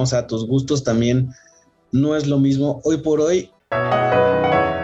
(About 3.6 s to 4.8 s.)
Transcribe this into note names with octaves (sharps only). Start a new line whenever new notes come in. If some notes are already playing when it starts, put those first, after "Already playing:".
B2 C#5 E5
G#3 D#5 F#5
F#2 B4 D#5
D#3 G#3
F#5
E2 C#5 E5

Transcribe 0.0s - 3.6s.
O sea, tus gustos también no es lo mismo hoy por hoy.